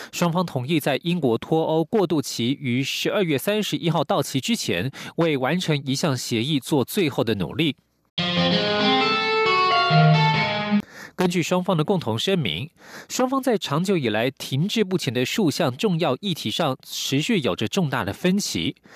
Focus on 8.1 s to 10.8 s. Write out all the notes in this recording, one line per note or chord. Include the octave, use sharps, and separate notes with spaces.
F3
C4
G#3
C4
A4
F#4
F5
D#3
A4
G#3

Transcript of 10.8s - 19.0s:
根据双方的共同声明，双方在长久以来停滞不前的数项重要议题上持续有着重大的分歧。